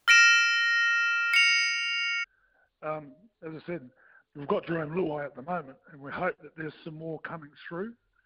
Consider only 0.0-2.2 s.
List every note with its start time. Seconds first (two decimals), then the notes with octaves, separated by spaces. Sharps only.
0.08 F6 A#6 D7 E7
1.34 C#7 F7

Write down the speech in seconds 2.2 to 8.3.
Um, as I said, we've got Jarome Luai at the moment, and we hope that there's some more coming through